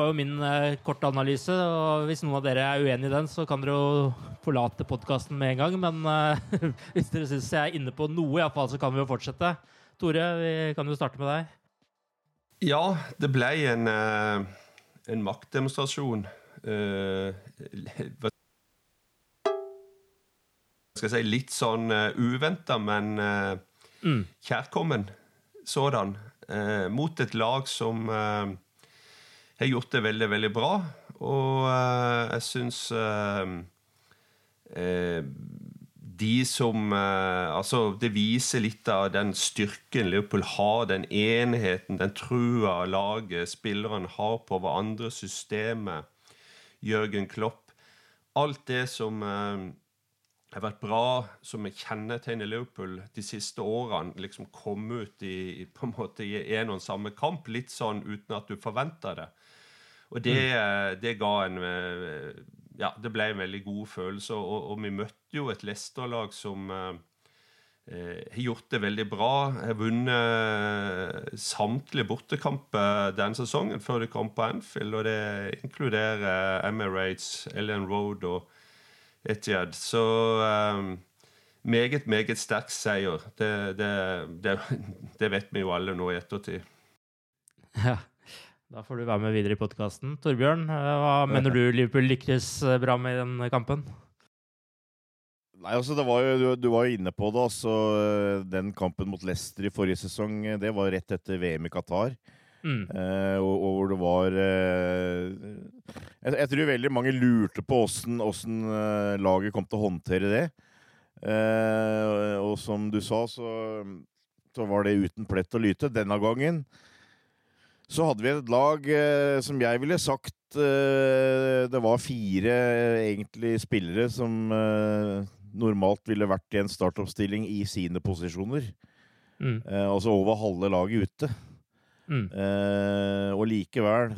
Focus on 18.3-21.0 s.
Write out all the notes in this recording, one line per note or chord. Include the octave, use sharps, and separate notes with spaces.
G4 G#4 E5